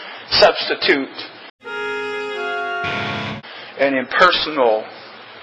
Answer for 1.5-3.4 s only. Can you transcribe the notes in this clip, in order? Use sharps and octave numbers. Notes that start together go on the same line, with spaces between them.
C4 G#4 A#4
F#4 F5
C#2 A2